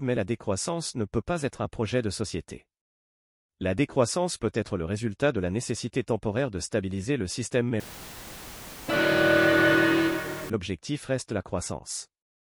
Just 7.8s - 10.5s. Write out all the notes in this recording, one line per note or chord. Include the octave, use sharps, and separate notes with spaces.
D3 D#3 F#3 E4 C#5 D5 F#6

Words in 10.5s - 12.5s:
l'objectif reste la croissance.